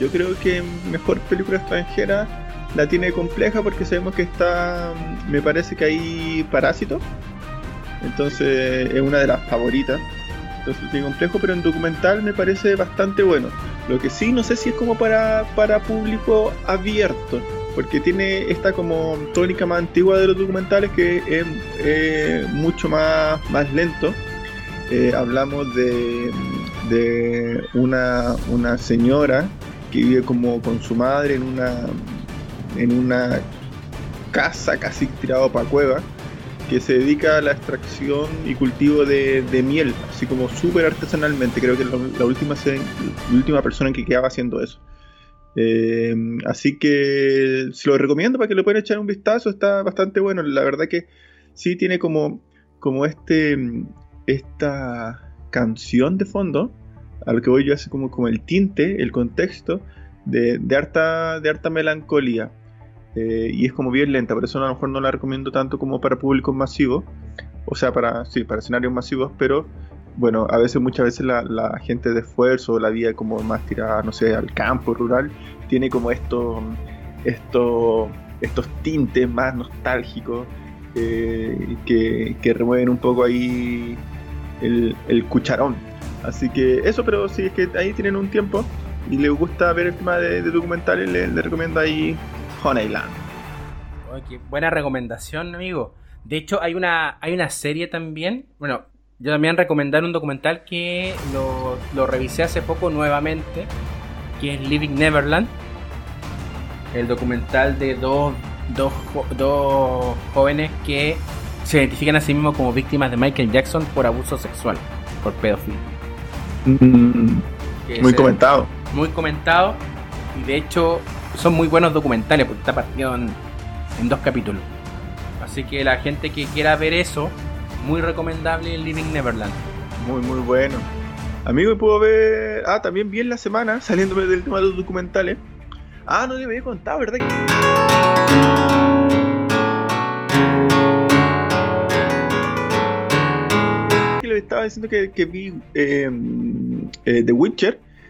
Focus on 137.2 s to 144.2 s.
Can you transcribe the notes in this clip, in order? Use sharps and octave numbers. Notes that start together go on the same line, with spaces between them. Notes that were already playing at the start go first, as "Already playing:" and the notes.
Already playing: E2 G#2 B2 G#3 C#4
B4
E2 B2 G#3 C#5
C#5
A4
B2 F#3 A3 F#4
F#4
E4
F#2 D3 A3 C#4
B3
C#4
B2 A3
G#2 G#3
A2 F#3 A3 D4
B2 A3 F#4
E2 C#3 F#3
A2 F#3 A3
F#2 D3 G#3 F#4
A2 F#3 A3
E2 B2 F#3 G#4
B4
A2 G#3 C#5
D5
B4
G#2 F#3 A3 A4
E2 D3 G#3 F#4
A2 G#3
B2 G#3 E4